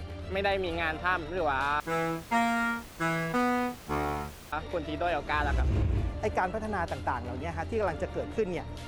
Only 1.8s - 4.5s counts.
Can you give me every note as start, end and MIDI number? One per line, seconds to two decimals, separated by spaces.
1.87 2.15 52
2.32 2.76 58
3.00 3.27 52
3.34 3.67 59
3.89 4.26 38